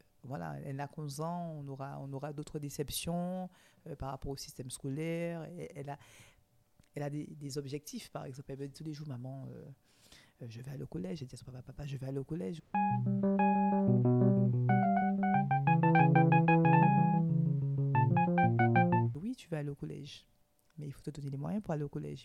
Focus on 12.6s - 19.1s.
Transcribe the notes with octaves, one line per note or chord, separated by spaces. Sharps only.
G3 G#5
B2
G3
G3
G3 G#5
G3
G3
B2
B2
G3
B2
B2
G3 F#5
G3 F5
F#5
G3
G3 F#5
C#3 G5
C#3 G5
E3 G#5
E3 A5
G5
C#3 G#5
E3 G5
E3 G#5
E3 G#5
C#3 G#5
A5
G3 G#5
E3
E3
C#3
C#3
C#3
C#3
A#2 A5
F3
G#5
F3
G5
A#2
A#2 F#5
F3 G5
A#2 A5